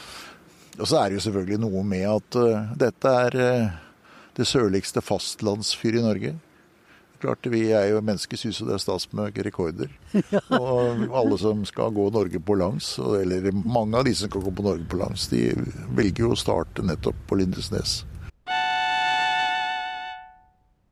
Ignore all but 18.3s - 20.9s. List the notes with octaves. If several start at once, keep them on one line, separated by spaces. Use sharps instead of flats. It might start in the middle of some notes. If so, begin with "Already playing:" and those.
F#5 A5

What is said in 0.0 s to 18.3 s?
Og så er det jo selvfølgelig noe med at uh, dette er uh, det sørligste fastlandsfyr i Norge. Klart, Vi er jo menneskets hus, og det er stas med rekorder. Og alle som skal gå Norge på langs, eller mange av de som skal gå på Norge på langs, de velger jo å starte nettopp på Lindesnes.